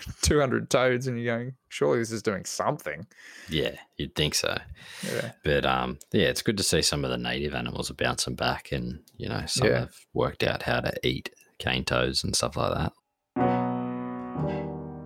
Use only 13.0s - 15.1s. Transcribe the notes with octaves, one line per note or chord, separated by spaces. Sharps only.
B2 F#3 B3
E2 D#3 G3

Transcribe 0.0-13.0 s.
200 toads and you're going, surely this is doing something. Yeah. You'd think so. Yeah. But um, yeah, it's good to see some of the native animals are bouncing back and, you know, some Yeah. have worked out how to eat cane toads and stuff like that.